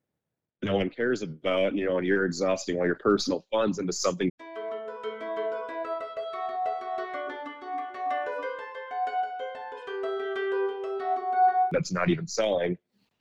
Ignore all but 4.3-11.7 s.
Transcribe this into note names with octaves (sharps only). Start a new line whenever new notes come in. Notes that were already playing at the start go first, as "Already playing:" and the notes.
E4
A3
A3
B4
A3
E4
A3
B4
E4
E5
E5
E5
F#4
F#4
E5
F#4
F#4
D4
D4
D4
F#4
D4
F#4
D4
B4
C5
A5
C5
F#5
F#5
F#5
C5
A5
B4
G4
E5
G4
G4
B4
G4
E5
F#4
F#4
F#5
F#4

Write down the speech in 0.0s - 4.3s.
no one cares about, you know, and you're exhausting all your personal funds into something